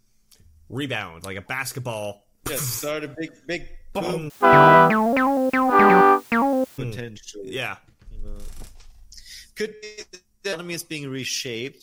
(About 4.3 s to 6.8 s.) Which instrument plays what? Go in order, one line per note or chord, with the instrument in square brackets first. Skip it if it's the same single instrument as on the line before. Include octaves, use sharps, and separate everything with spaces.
[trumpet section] G3 B3 E4 G4 B4
[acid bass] D3
D#3
E3
A3
A#3
C#4
C4
C#4
C4
C4
[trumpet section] B3 D4 G4
[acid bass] G#3
F#3
A#3
C#4
C4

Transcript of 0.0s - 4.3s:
rebound like a basketball. Yeah, start a big, big Boom.